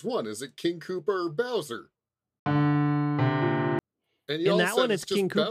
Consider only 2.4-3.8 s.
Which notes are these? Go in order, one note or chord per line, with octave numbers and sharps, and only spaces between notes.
D3
C3
A#2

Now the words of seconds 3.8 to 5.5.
and In that one, it's just King Koopa.